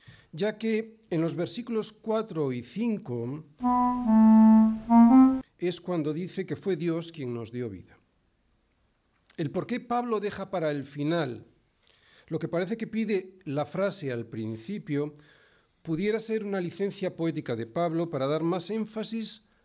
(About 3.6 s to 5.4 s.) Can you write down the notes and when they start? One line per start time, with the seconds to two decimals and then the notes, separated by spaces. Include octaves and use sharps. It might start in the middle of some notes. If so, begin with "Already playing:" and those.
3.62 B3
4.04 A3
4.89 A#3
5.10 C4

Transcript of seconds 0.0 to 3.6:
ya que en los versículos 4 y 5